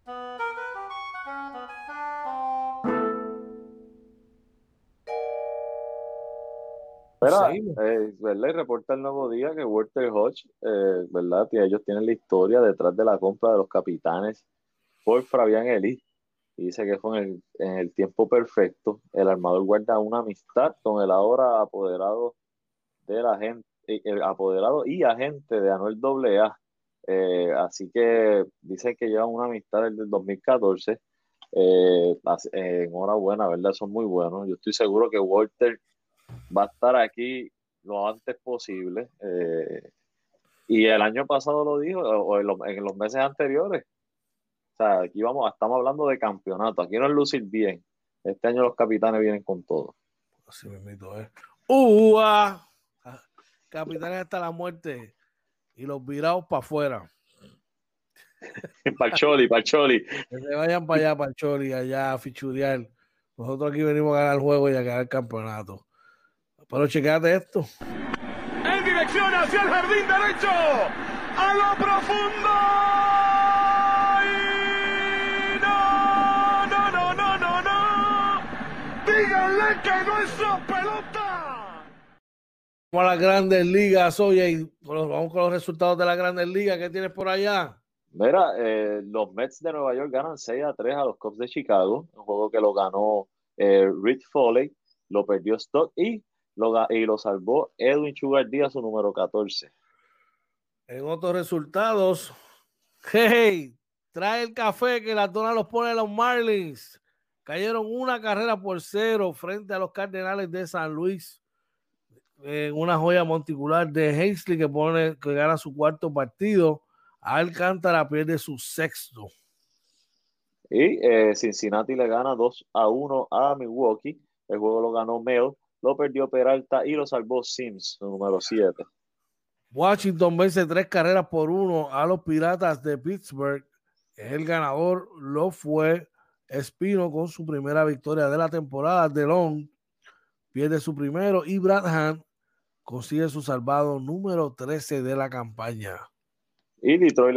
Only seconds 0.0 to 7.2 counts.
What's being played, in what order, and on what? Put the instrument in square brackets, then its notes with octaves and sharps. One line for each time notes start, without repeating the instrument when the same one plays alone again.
[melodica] B3
A#4
B4
G4
C#6
F#5
C#4
B3
G#5
D4
C4
[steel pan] A3 B3 E4 A4
[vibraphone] A#4 D5 D#5 F#5 G#5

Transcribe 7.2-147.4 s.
Eh, ¿verdad? Y reporta el nuevo día que Walter Hodge, eh, ¿verdad? Que ellos tienen la historia detrás de la compra de los capitanes por Fabián Eli. Dice que fue en el, tiempo perfecto. El armador guarda una amistad con el ahora apoderado de la gente, eh, el apoderado y agente de Anuel AA. Eh, así que dicen que llevan una amistad desde el 2014 eh, eh, enhorabuena, ¿verdad? Son muy buenos. Yo estoy seguro que Walter va a estar aquí lo antes posible. Eh, y el año pasado lo dijo, o en los, meses anteriores. Sea, aquí vamos, estamos hablando de campeonato. Aquí no es lucir bien. Este año los capitanes vienen con todo. Así me ¿eh? ¡Ua! Capitanes hasta la muerte y los virados para afuera. Pacholi, Pacholi. Que se vayan para allá, Pacholi, allá a fichurear. Nosotros aquí venimos a ganar el juego y a ganar el campeonato. Pero checate esto. En dirección hacia el jardín derecho. A lo profundo. Díganle que no es su pelota. Vamos a las grandes ligas, oye, vamos con los resultados de las grandes ligas. ¿Qué tienes por allá? Mira, eh, los Mets de Nueva York ganan 6 a 3 a los Cubs de Chicago, un juego que lo ganó eh, Rich Foley, lo perdió Stock y lo, y lo salvó Edwin Sugar Díaz, su número 14. En otros resultados, hey, trae el café que la dona los pone los Marlins. Cayeron una carrera por cero frente a los Cardenales de San Luis en una joya monticular de Hazley que pone que gana su cuarto partido Alcántara pierde su sexto. Y eh, Cincinnati le gana 2 a 1 a Milwaukee. El juego lo ganó Mel, lo perdió Peralta y lo salvó Sims, número 7. Washington vence tres carreras por uno a los Piratas de Pittsburgh. El ganador lo fue Espino con su primera victoria de la temporada. Long pierde su primero y Brad consigue su salvado número 13 de la campaña. Y Detroit